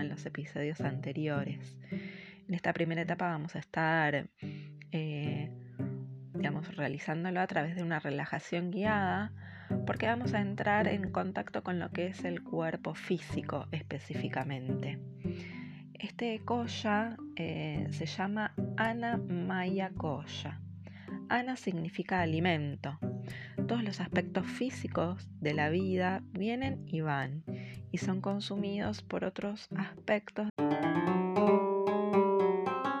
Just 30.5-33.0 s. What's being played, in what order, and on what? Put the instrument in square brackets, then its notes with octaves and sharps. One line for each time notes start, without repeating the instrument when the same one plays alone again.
[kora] D3
D#3
E3
F3
F#3
G#3
G3
G#3
G3
F#3
C4
C#4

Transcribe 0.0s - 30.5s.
en los episodios anteriores. En esta primera etapa vamos a estar, eh, digamos, realizándolo a través de una relajación guiada, porque vamos a entrar en contacto con lo que es el cuerpo físico específicamente. Este koya eh, se llama Anamaya Koya. Ana significa alimento todos los aspectos físicos de la vida vienen y van y son consumidos por otros aspectos